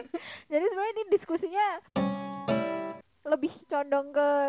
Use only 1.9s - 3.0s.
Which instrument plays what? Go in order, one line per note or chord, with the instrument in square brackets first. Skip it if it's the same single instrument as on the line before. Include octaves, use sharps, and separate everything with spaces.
[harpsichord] C3 G3 [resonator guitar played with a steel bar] C#4
[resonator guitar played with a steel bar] G3 E4 [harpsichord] A3 C#4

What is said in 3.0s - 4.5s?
lebih condong ke